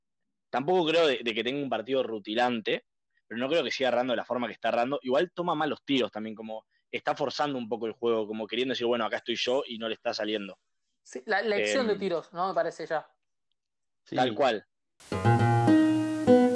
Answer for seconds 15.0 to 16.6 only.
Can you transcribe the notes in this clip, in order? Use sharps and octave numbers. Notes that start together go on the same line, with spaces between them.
F#2
A#2
A#2
D#4
B3